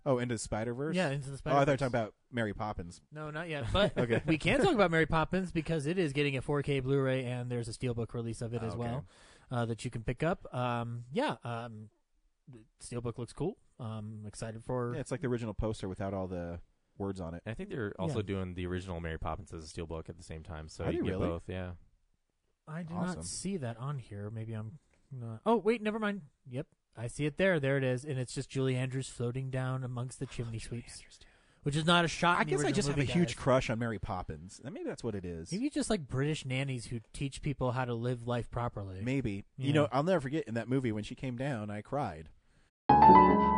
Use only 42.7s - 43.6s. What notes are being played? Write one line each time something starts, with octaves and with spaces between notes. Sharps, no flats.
D2 G#5
A5
D3 F#3
B5
C#2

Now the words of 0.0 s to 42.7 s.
Oh, into the Spider Verse. Yeah, into the Spider. Oh, Spider. I thought you were talking about Mary Poppins. No, not yet. But Okay. we can talk about Mary Poppins because it is getting a 4K Blu-ray and there's a steelbook release of it Oh, as okay. well uh, that you can pick up. Um, yeah, um, steelbook looks cool. Um, excited for. Yeah, it's like the original poster without all the words on it. And I think they're also Yeah. doing the original Mary Poppins as a steelbook at the same time. So Are you they get really? both. Yeah. I do Awesome. not see that on here. Maybe I'm. Not... Oh wait, never mind. Yep, I see it there. There it is, and it's just Julie Andrews floating down amongst the chimney sweeps, which is not a shot. I guess I just have a movie, huge crush on Mary Poppins. And maybe that's what it is. Maybe just like British nannies who teach people how to live life properly. Maybe. Yeah. You know, I'll never forget in that movie when she came down, I cried.